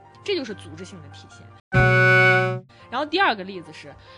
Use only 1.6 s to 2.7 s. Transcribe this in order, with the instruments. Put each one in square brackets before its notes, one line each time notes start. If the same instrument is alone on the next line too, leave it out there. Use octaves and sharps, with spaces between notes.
[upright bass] B2 G#3 [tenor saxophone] F#3 [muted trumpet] F#5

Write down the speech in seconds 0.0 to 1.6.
这就是组织性的体现。